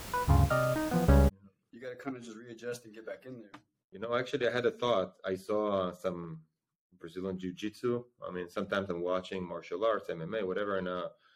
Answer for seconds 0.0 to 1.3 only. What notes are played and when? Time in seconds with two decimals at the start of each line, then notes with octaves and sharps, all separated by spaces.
0.14 B4
0.28 D2 G2 C#3 F4
0.50 C3 D5 D#5 F6
0.76 D#4
0.91 E3 F3 B3
1.08 C#2 C#3 G3 C#4